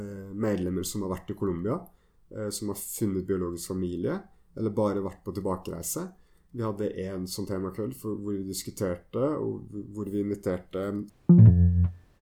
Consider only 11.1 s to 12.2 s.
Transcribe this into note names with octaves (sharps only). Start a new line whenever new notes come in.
F3
A2
F2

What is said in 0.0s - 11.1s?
medlemmer som har vært i Colombia. Som har funnet biologisk familie, eller bare vært på tilbakereise. Vi hadde en sånn temakveld hvor vi diskuterte, og hvor vi inviterte